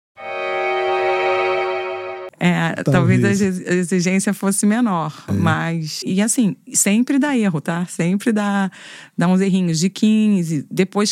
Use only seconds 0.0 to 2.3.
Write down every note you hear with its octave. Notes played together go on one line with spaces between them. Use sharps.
F#4 A#4 C#5 D#5 E5 G5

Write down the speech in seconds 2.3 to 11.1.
é, Talvez. talvez, a exi- a exigência fosse menor, mas e assim sempre dá erro, tá? Sempre dá, dá uns errinhos de 15. Depois